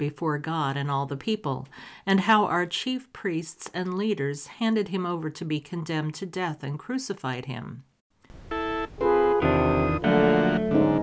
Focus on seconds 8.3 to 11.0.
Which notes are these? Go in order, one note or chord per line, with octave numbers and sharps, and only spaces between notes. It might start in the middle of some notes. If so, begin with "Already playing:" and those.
E4 A4
C4 F4 G#4 A4 B4
E2 C3 D#3 D4 D#6
D3 F3 F#3 A3 A#3 F#4
G#2 D3 B3 C#4 D#4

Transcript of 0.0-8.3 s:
before God and all the people, and how our chief priests and leaders handed him over to be condemned to death and crucified him.